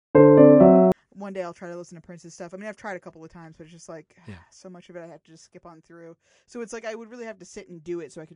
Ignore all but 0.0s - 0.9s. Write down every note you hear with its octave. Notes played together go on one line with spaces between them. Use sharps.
D3 C5
C4 D5
F#3 E5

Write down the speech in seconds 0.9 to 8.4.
one day I'll try to listen to Prince's stuff. I mean, I've tried a couple of times, but it's just like Yeah. so much of it I have to just skip on through. So it's like I would really have to sit and do it, so I could